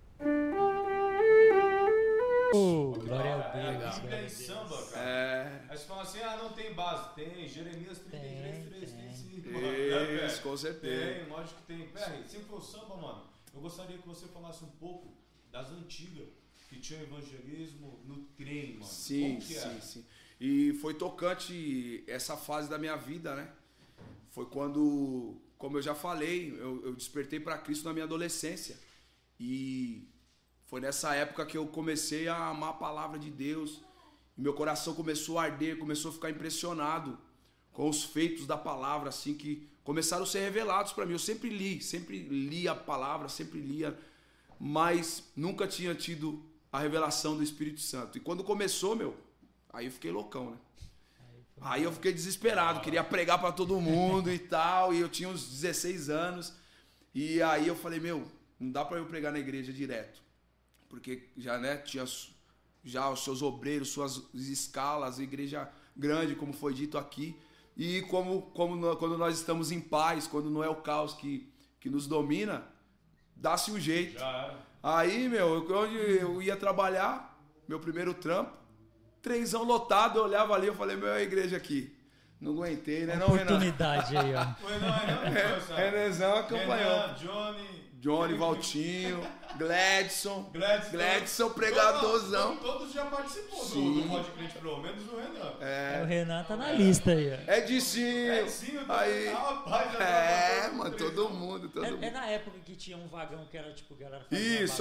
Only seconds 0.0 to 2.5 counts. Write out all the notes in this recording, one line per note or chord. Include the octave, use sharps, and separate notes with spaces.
D4
G4
G4
A4
G4
A4
B4